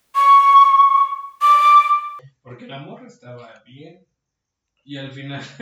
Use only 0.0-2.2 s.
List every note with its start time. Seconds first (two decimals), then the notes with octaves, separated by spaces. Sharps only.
0.16 C#6
1.42 D6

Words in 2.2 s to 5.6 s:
Porque la morra estaba bien. Y al final,